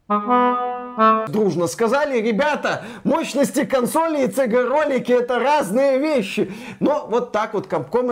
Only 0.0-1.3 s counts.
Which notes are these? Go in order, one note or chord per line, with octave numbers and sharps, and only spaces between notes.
G#3
B3
A3